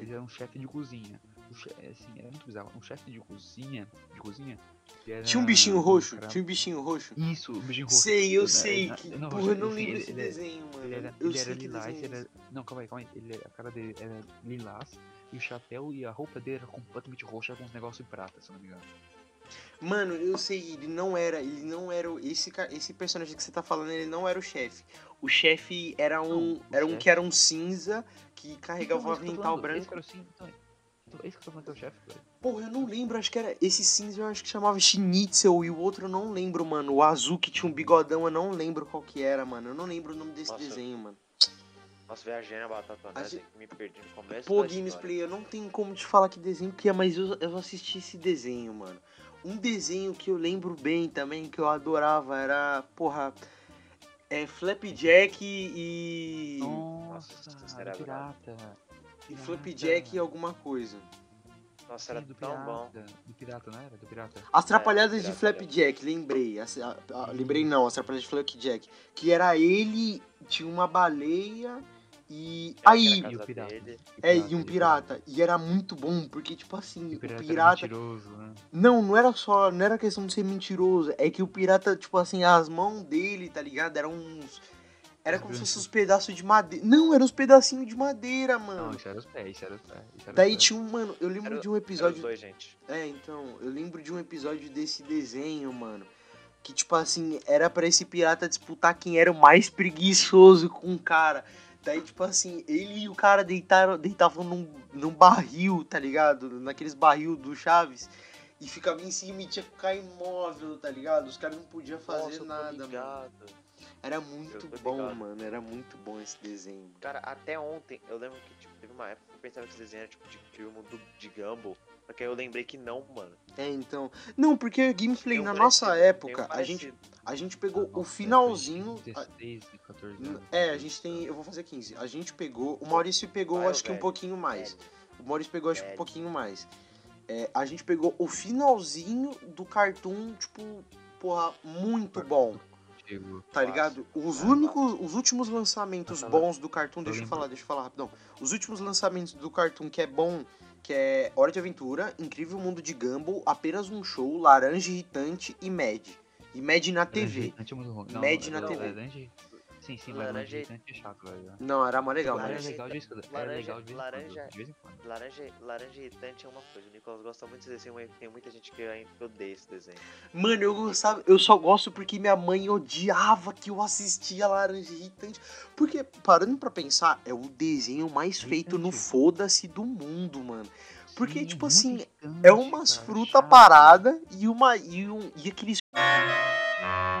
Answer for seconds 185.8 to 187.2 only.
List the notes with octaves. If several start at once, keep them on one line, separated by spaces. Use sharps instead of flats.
C3 D4 F4 C#5 G#6 A#6
D#5 E5
F#2